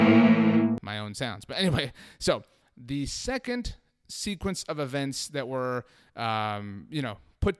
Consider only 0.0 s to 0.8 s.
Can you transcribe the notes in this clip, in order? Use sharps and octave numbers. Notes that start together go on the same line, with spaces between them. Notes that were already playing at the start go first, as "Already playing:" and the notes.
Already playing: A2 E3 A#3